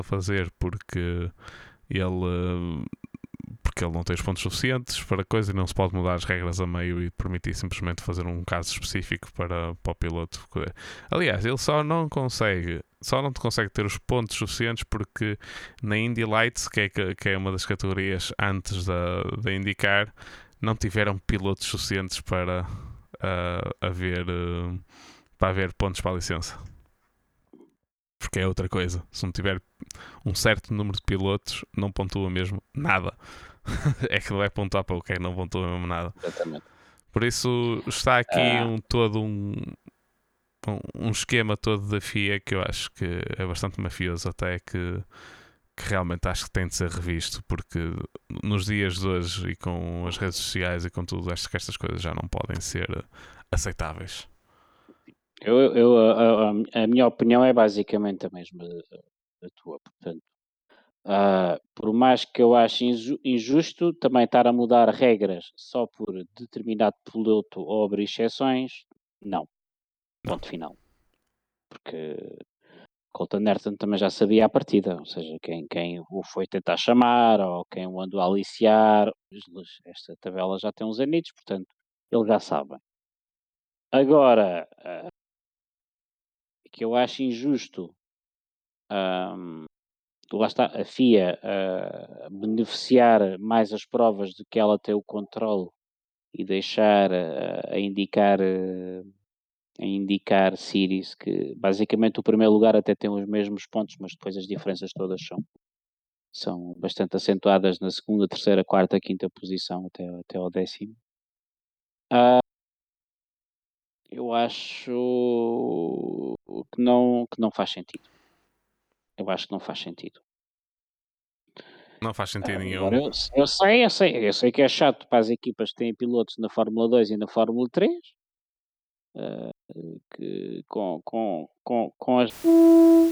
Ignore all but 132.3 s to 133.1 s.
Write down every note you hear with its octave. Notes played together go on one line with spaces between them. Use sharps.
E4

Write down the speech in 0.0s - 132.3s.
fazer porque ele porque ele não tem os pontos suficientes para coisa e não se pode mudar as regras a meio e permitir simplesmente fazer um caso específico para, para o piloto. Aliás, ele só não consegue, só não consegue ter os pontos suficientes porque na Indy Lights, que é, que é uma das categorias antes da, da IndyCar, não tiveram pilotos suficientes para uh, haver uh, para haver pontos para a licença porque é outra coisa. Se não tiver um certo número de pilotos, não pontua mesmo nada. é que não é pontuar para o que não pontua mesmo nada. Exatamente. Por isso está aqui ah. um todo um, um, um esquema todo da FIA que eu acho que é bastante mafioso até que, que realmente acho que tem de ser revisto, porque nos dias de hoje e com as redes sociais e com tudo, acho que estas coisas já não podem ser aceitáveis. Eu, eu a, a, a, minha opinião é basicamente a mesma da tua, portanto, uh, por mais que eu ache injusto também estar a mudar regras só por determinado piloto ou abrir exceções, não. Ponto final. Porque Colton Ayrton também já sabia a partida, ou seja, quem, quem o foi tentar chamar ou quem o andou a aliciar, esta tabela já tem uns anitos, portanto, ele já sabe. Agora, uh, que eu acho injusto, um, lá está, a FIA uh, beneficiar mais as provas do que ela ter o controle e deixar uh, a indicar a indicar Series, que basicamente o primeiro lugar até tem os mesmos pontos, mas depois as diferenças todas são, são bastante acentuadas na segunda, terceira, quarta, quinta posição até, até ao décimo. Eu acho que não, que não faz sentido. Eu acho que não faz sentido. Não faz sentido uh, nenhum. Eu, eu, sei, eu sei, eu sei que é chato para as equipas que têm pilotos na Fórmula 2 e na Fórmula 3. Uh, que com, com, com, com as